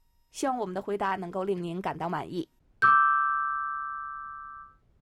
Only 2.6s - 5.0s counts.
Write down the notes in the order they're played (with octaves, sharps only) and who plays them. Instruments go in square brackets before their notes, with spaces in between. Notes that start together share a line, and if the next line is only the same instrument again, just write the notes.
[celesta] D6 E6 G6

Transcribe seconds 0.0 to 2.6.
希望我们的回答能够令您感到满意。